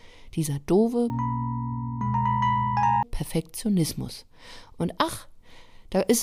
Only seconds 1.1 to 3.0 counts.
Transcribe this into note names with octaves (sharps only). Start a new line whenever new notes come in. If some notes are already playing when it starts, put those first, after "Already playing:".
Already playing: B1 B2 A#3 C#4 A#5
B5
C#2 B2 G#3 B5
A#5
B5
B5
G#5
A#5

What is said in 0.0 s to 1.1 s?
dieser doofe